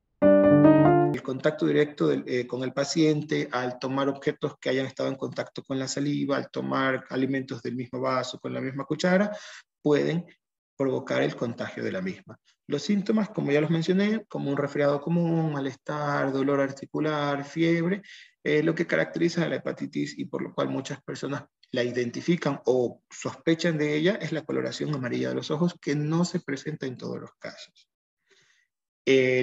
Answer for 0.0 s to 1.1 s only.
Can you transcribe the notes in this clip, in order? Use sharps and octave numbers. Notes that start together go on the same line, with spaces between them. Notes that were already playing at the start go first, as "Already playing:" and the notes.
G3 D4 D5
D4 D5
D3
D#4 D#5
D3
F4 F5